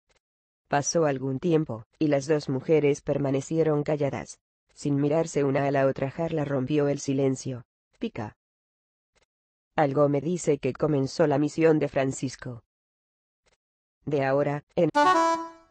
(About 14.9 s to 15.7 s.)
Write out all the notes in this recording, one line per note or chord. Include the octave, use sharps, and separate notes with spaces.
D4
F#4
E4